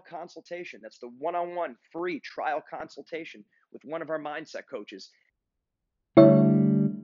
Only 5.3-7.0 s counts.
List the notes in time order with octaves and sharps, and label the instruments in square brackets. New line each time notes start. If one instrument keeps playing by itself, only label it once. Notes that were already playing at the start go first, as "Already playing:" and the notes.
[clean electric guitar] D3 G3 A3 [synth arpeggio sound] E4 C#5 E5